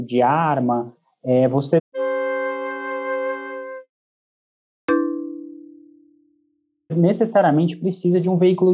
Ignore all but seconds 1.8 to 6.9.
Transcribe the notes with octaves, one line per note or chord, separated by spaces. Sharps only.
C#4 G4 C5
D4 E4 B4 G6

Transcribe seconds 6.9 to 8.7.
necessariamente precisa de um veículo